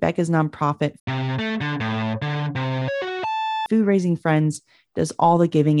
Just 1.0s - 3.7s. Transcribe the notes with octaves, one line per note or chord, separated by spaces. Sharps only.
C3
A3
D3
A2
D3
C3
C#5
F#4
A5